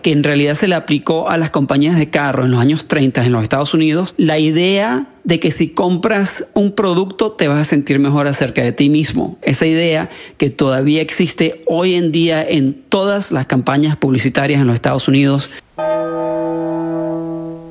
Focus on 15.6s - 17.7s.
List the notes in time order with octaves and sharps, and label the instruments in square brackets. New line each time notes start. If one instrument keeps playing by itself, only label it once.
[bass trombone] E3 [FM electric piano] D#5 G5 A5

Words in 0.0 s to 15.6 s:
que en realidad se le aplicó a las compañías de carro en los años 30 en los Estados Unidos. La idea de que si compras un producto te vas a sentir mejor acerca de ti mismo. Esa idea que todavía existe hoy en día en todas las campañas publicitarias en los Estados Unidos.